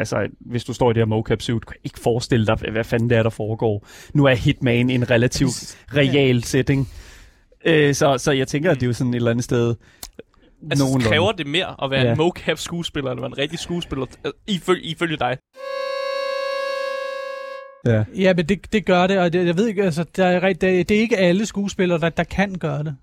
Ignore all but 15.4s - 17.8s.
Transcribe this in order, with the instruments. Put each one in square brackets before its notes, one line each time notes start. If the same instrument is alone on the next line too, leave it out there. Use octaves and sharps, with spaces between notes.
[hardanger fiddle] C5 C#5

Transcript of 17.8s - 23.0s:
Ja. Ja, men det, det gør det, og det, jeg ved ikke, altså, der er, det, det er ikke alle skuespillere, der, der kan gøre det.